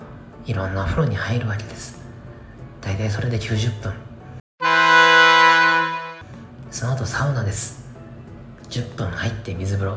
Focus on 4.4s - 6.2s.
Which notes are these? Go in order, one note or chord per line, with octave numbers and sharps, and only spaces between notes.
E3 B4 C5